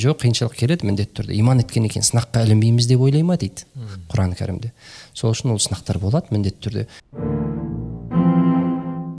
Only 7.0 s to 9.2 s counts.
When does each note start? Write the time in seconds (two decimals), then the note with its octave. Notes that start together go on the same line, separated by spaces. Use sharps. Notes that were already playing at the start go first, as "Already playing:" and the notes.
7.16 D2 A2 D3 E3 A#3
7.68 A#1
8.13 E3 F3 G#3 C4